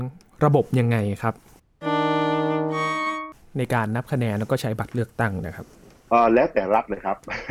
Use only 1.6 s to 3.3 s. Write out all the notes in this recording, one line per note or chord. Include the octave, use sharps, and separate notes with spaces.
D#3 D4
D#4 C#6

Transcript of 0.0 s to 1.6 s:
ระบบยังไงครับ